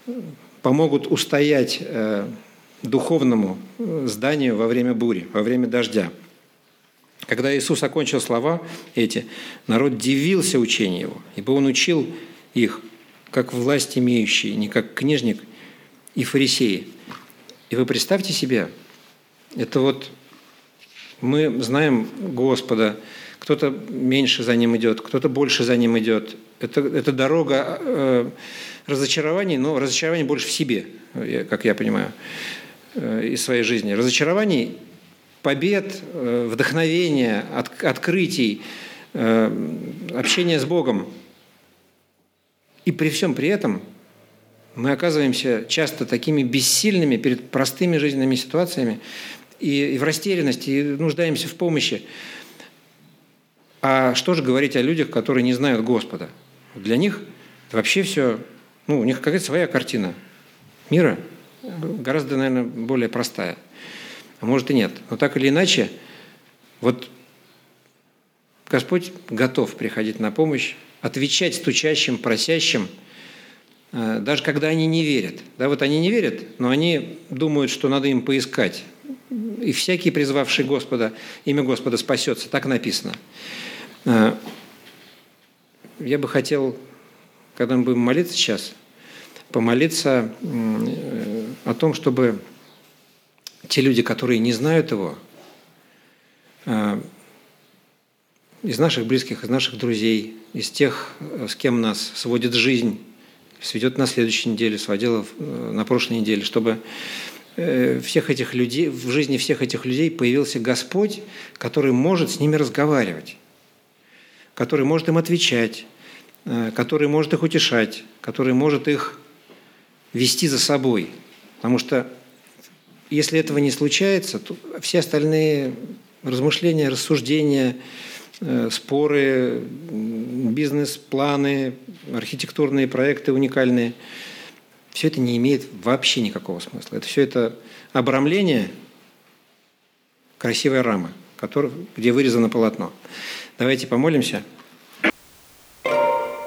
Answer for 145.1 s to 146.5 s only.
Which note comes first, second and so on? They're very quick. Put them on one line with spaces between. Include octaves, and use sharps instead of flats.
C5 D5 A#4 A#5